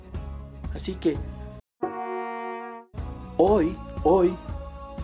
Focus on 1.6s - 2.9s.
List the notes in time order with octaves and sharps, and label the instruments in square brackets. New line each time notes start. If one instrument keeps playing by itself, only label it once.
[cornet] A#3 [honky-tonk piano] F#4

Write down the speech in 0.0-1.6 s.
Así que